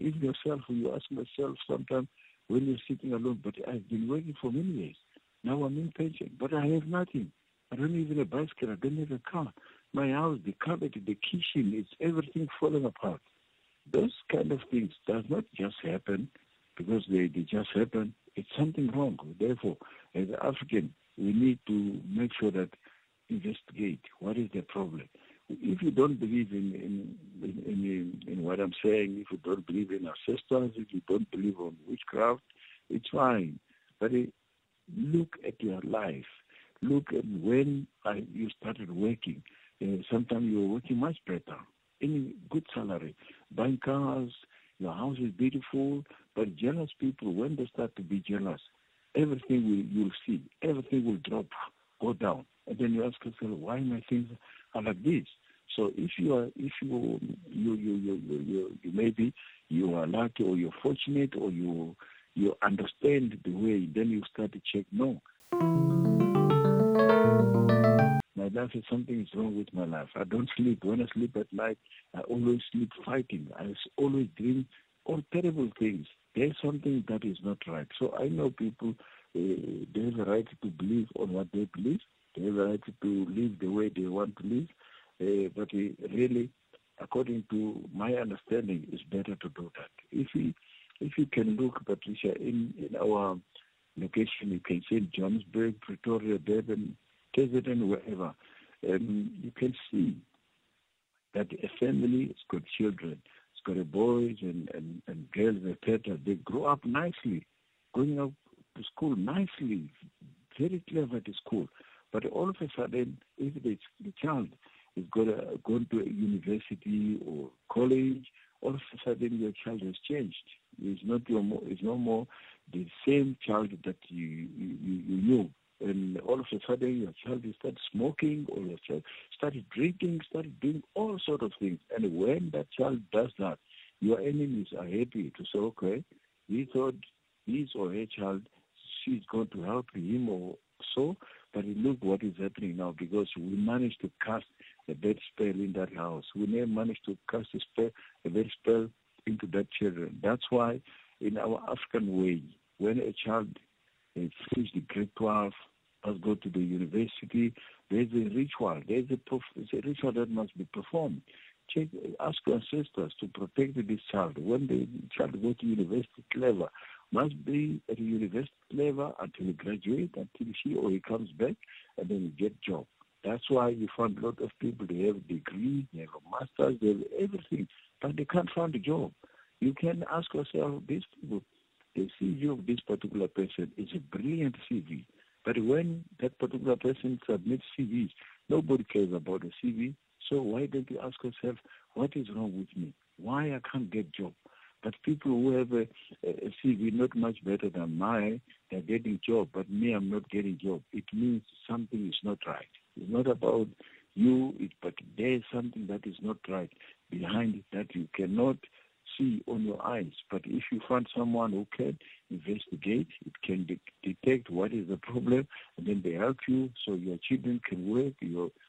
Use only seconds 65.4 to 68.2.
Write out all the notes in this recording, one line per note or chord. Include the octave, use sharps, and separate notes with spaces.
F4
E3 E4
C#3
F3
A3
G3 F4
D3 G4
C#3 A4
G3
A3
A3 C#5
A3 A#4
A#2
G3
A#2
A3 D5
A3 E5
C#3 G5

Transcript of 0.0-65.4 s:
Even yourself, you ask myself sometimes when you're sitting alone, but I've been working for many years. Now I'm in pension, but I have nothing. I don't even have a bicycle. I don't have a car. My house, the carpet, the kitchen, it's everything falling apart. Those kind of things does not just happen because they, they just happen. It's something wrong. Therefore, as African, we need to make sure that investigate what is the problem. If you don't believe in in, in, in, in what I'm saying, if you don't believe in ancestors, if you don't believe on witchcraft, it's fine. But it, look at your life Look at when I, you started working. Uh, sometimes you were working much better, any good salary, buying cars, your house is beautiful, but jealous people, when they start to be jealous, everything will, you'll see, everything will drop, go down. And then you ask yourself, why my things are like this? So if you are, if you, you, you, you, you, you, you maybe you are lucky or you're fortunate or you, you understand the way, then you start to check, no,